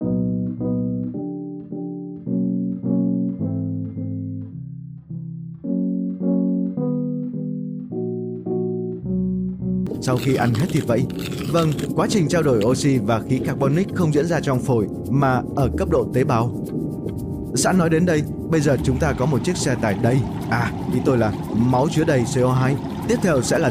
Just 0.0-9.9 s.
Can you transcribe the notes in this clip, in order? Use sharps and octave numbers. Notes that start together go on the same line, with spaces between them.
C2 A#2 F#3 B3 D#4
C2 A#2 F#3 B3 D#4
C#3 F3 A3 D4 G4
C#3 F3 A3 D4 G4
B2 F#3 A#3 C#4
B2 F#3 A#3 C#4
G#2 E3 A3 C4
G#2 E3 A3 C4
D2 C3 E3
D2 C3 E3
F#3 A#3 C#4
F#3 A#3 C#4
D#3 G3 B3
D#3 G3 B3
A#2 F3 A#3 D#4 F#4
A#2 F3 A#3 D#4 F#4
C#2 B2 F#3
C#2 B2 F#3